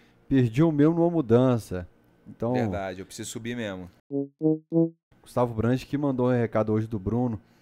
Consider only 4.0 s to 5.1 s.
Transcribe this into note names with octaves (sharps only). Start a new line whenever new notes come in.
C#3
D#3
E3